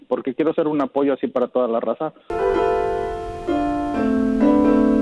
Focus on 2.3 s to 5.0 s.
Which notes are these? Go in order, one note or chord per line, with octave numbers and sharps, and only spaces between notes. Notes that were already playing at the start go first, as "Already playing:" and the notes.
Already playing: F4 A4
G4 B4
B4
F4 A4
D4 F4
A3 C4
B3 D4
A3 C4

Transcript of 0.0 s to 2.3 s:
porque quiero hacer un apoyo así para toda la raza,